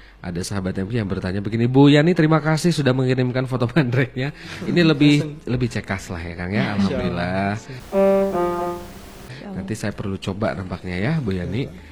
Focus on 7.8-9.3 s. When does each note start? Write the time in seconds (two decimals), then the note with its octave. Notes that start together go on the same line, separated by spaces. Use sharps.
7.93 G3
8.34 F3